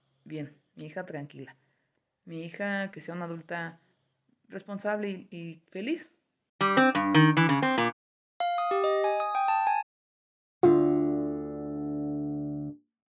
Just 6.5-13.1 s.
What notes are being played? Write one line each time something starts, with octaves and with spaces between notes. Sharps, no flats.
G3
C4
G2
D#3
E3
C#3
C4
A#2
F5
D#6
G4
D#5
G#5
D#6
G5
A5
G#5
D2 D3 F4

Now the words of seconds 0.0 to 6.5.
bien, mi hija tranquila. Mi hija que sea una adulta responsable y, feliz,